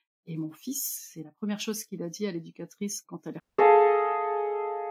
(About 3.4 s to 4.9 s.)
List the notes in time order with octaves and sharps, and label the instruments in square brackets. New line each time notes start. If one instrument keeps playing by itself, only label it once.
[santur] G#4 A4 D#5 F5